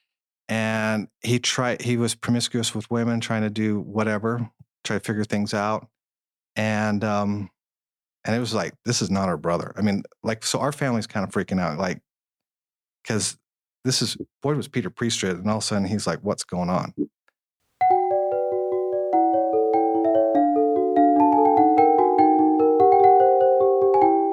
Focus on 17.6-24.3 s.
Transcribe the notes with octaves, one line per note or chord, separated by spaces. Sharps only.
F#5
F#4 G5
D5
B4
F#4
F#4
D5
E4 F#5
C#5
A4
E4 G5
E4
E5
C#5
D4 F5
A4
F#4
D4 F5
D4 A5
G#5
A4
G5
D#4 F#5
A#4 G5
F#4 G#5
D#4 G5
D#4
A#4
G4 F#5
G5
G4 F#5
C5
C5
G4
G4
G#5
E4 G5